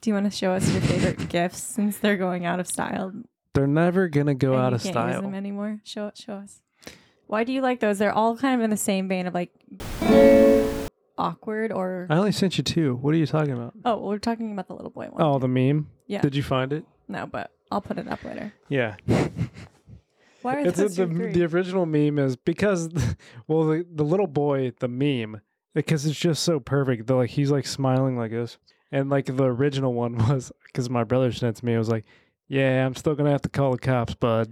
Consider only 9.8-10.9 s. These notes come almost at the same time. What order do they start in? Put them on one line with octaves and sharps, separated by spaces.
E4 A#3 A3 C#4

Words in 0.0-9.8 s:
Do you want to show us your favorite GIFs since they're going out of style? They're never gonna go and out of style. them anymore. Show it. Show us. Why do you like those? They're all kind of in the same vein of like